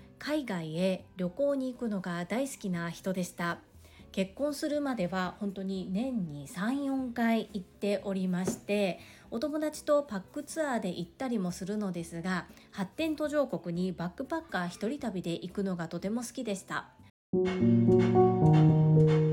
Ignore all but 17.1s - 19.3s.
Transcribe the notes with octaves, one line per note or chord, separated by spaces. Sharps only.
F#3
A#2
F#3
F#4
D#3
D#3
A#4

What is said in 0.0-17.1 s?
海外へ旅行に行くのが大好きな人でした。結婚するまでは本当に年に34回行っておりましてお友達とパックツアーで行ったりもするのですが発展途上国にバックパッカー一人旅で行くのがとても好きでした。